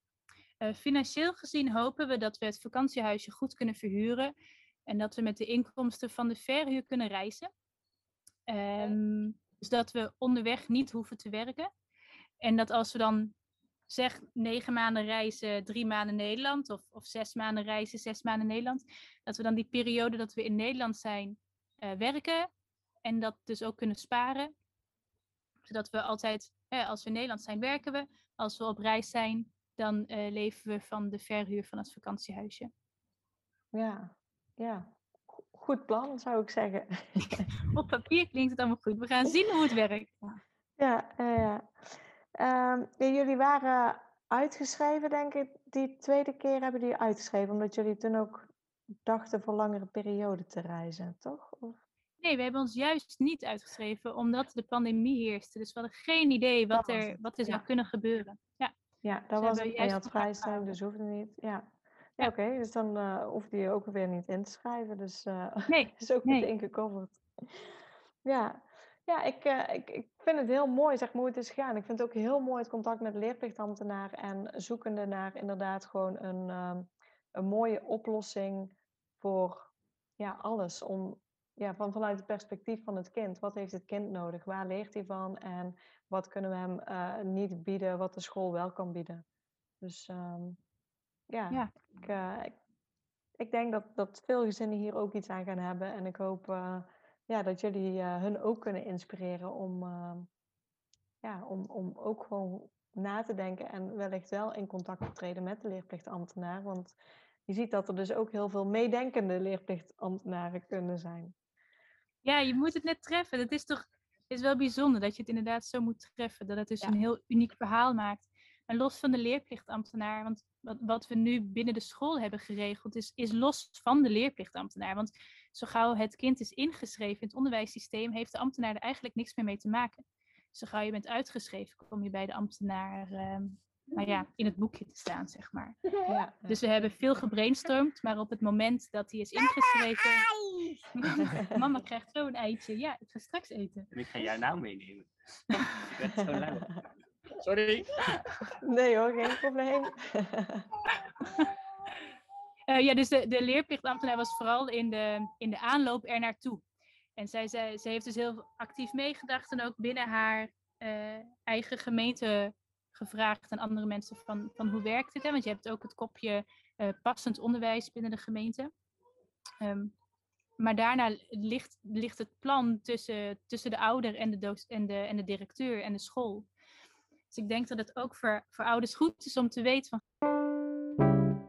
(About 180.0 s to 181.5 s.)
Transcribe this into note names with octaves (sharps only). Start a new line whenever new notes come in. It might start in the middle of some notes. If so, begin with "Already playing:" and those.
D4 C5
C#2 C#3 G3 E4 G4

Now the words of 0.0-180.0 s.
Uh, financieel gezien hopen we dat we het vakantiehuisje goed kunnen verhuren en dat we met de inkomsten van de verhuur kunnen reizen. Um, dus dat we onderweg niet hoeven te werken. En dat als we dan zeg negen maanden reizen, drie maanden Nederland, of, of zes maanden reizen, zes maanden Nederland, dat we dan die periode dat we in Nederland zijn uh, werken en dat dus ook kunnen sparen. Zodat we altijd, eh, als we in Nederland zijn, werken we. Als we op reis zijn, dan uh, leven we van de verhuur van het vakantiehuisje. Ja, ja. Goed plan, zou ik zeggen. op papier klinkt het allemaal goed. We gaan zien hoe het werkt. Ja, ja. Um, jullie waren uitgeschreven, denk ik. Die tweede keer hebben jullie uitgeschreven, omdat jullie toen ook dachten voor langere periode te reizen, toch? Of? Nee, we hebben ons juist niet uitgeschreven, omdat de pandemie heerste. Dus we hadden geen idee wat er, wat er zou kunnen gebeuren. Ja, ja dat dus was het. En je had vrijstelling, dus hoefde niet. Ja, ja, oké. Okay. Dus dan uh, hoefde je ook weer niet in te schrijven. Dus uh, nee, is ook nee. meteen gecoverd. Ja, ja, ik, uh, ik, ik vind het heel mooi, zeg maar, hoe het is gegaan. Ik vind het ook heel mooi het contact met leerplichtambtenaar en zoekende naar inderdaad gewoon een, uh, een mooie oplossing voor ja, alles. Om, ja, van, vanuit het perspectief van het kind. Wat heeft het kind nodig? Waar leert hij van? En wat kunnen we hem uh, niet bieden, wat de school wel kan bieden? Dus um, ja, ja. Ik, ik, ik, denk dat, dat veel gezinnen hier ook iets aan gaan hebben. En ik hoop ja, dat jullie uh, hun ook kunnen inspireren om, uh, ja, om, om ook gewoon na te denken en wellicht wel in contact te treden met de leerplichtambtenaar. Want je ziet dat er dus ook heel veel meedenkende leerplichtambtenaren kunnen zijn. Ja, je moet het net treffen. Het is toch is wel bijzonder dat je het inderdaad zo moet treffen. Dat het dus ja. een heel uniek verhaal maakt. En los van de leerplichtambtenaar, want wat, wat we nu binnen de school hebben geregeld, is, is los van de leerplichtambtenaar. Want zo gauw het kind is ingeschreven in het onderwijssysteem, heeft de ambtenaar er eigenlijk niks meer mee te maken. Zo gauw je bent uitgeschreven, kom je bij de ambtenaar uh, nou ja, in het boekje te staan, zeg maar. Ja. Dus we hebben veel gebrainstormd, maar op het moment dat hij is ingeschreven... Mama krijgt zo een eitje. Ja, ik ga straks eten. En ik ga jou nou meenemen. ik ben zo lauw. Sorry. Nee hoor, geen probleem. uh, ja, dus de, de leerplichtambtenaar was vooral in de, in de aanloop er naartoe. En zij, zij, ze heeft dus heel actief meegedacht en ook binnen haar eh, eigen gemeente gevraagd aan andere mensen van, van hoe werkt het? Hè? Want je hebt ook het kopje uh, passend onderwijs binnen de gemeente. Ehm, maar daarna ligt, ligt het plan tussen, tussen de ouder en de, en, de, en de directeur en de school. Dus ik denk dat het ook voor, voor ouders goed is om te weten van